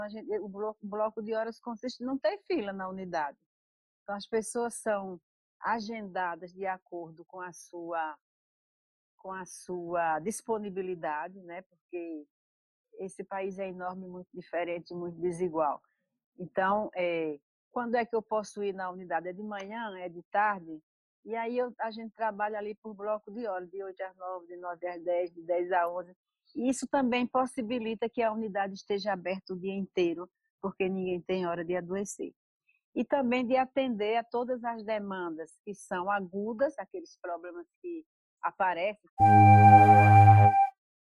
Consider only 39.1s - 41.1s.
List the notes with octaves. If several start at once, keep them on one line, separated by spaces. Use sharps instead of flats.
G#2 G5